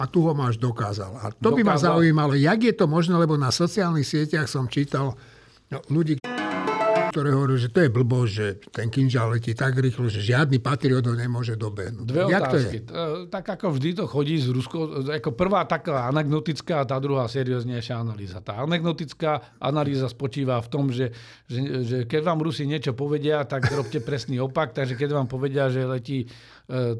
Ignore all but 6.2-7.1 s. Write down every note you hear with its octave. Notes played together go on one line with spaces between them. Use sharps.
B3
G#2
F#2
A4
E5
F3